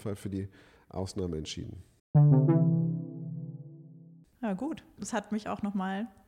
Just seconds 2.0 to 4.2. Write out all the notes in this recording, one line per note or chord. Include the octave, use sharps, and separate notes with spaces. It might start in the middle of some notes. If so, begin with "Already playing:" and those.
D3
C3
E3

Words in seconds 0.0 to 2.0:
Fall für die Ausnahme entschieden.